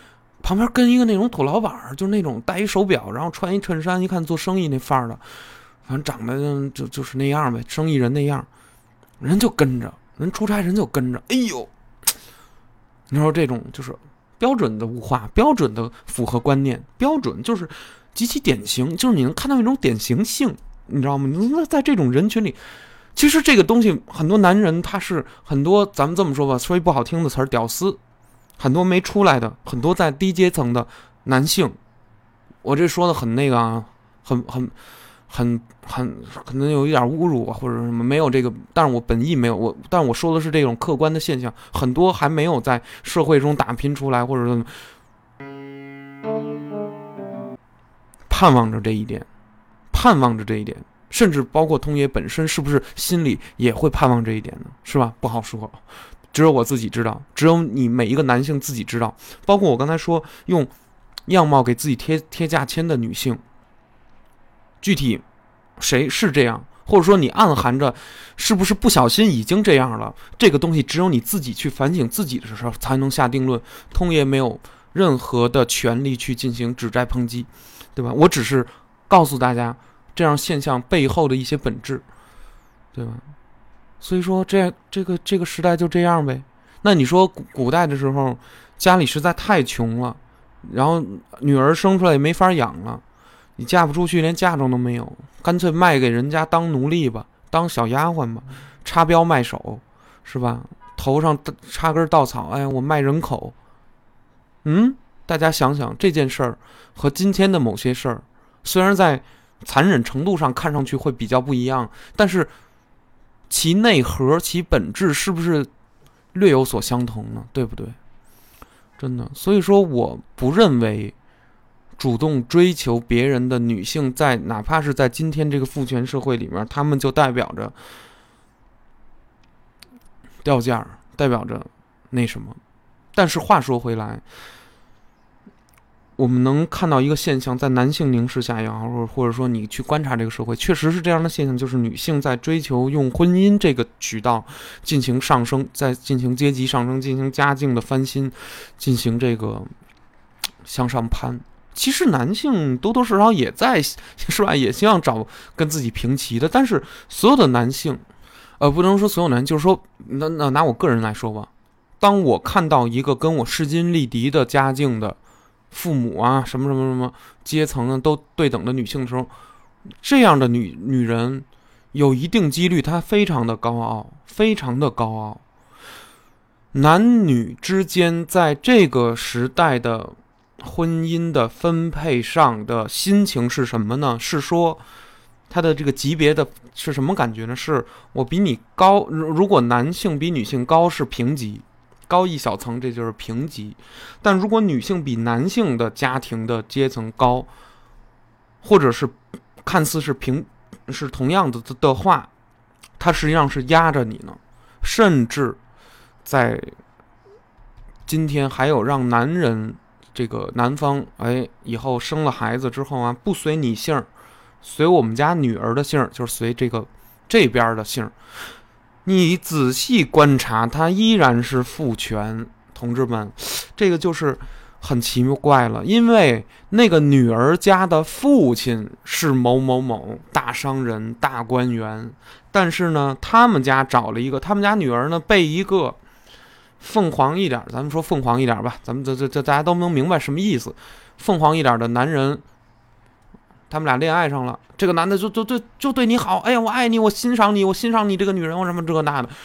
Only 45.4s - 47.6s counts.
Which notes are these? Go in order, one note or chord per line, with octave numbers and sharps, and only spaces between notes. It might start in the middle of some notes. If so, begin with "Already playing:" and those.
Already playing: C#3
D3 A3
G#3
C3 G3
B2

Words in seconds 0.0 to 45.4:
旁边跟一个那种土老板，就那种戴一手表，然后穿一衬衫，一看做生意那范儿的，反正长得就就是那样呗，生意人那样，人就跟着，人出差人就跟着，哎呦。你说这种就是标准的物化，标准的符合观念，标准就是极其典型，就是你能看到一种典型性，你知道吗？那在这种人群里，其实这个东西很多男人他是很多，咱们这么说吧，说一不好听的词儿，屌丝，很多没出来的，很多在低阶层的男性，我这说的很那个啊，很很。很很可能有一点侮辱啊，或者什么没有这个，但是我本意没有我，但我说的是这种客观的现象，很多还没有在社会中打拼出来，或者说